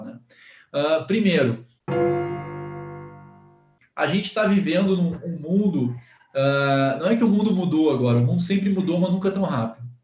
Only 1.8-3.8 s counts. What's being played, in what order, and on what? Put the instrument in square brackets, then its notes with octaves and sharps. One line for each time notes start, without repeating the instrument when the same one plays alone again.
[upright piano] G1 F4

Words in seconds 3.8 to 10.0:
a gente está vivendo num um mundo, uh, não é que o mundo mudou agora, o mundo sempre mudou, mas nunca tão rápido.